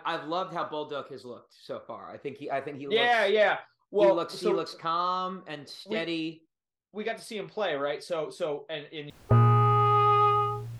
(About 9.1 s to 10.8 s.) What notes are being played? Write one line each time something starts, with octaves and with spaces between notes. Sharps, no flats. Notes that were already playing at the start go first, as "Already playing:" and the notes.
A#2 G#4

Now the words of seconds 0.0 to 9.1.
I've loved how Bulldog has looked so far. I think he I think he looks, yeah, yeah. Well, he looks so he looks calm and steady. we got to see him play, right? So so and and